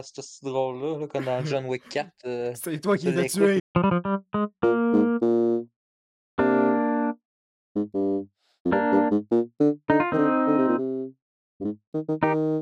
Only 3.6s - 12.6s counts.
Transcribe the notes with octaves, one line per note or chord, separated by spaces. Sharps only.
F3
G3
F3
G3
G#3
A#2 A#3
G#2
A#2
C3 A#3 D4
G#2
G2
F2
G2 A#3 D4
G2
G#2
A#2
D3
D3 D#4
F4
D#3 C4 D#4
D3
D3
C3
A#2
C3
G2
G#2
D#3
D#3
D#3 D#4 G4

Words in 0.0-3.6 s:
ce petit drôle-là, là, comme dans John Wick 4. euh, C'est toi qui l'as tué.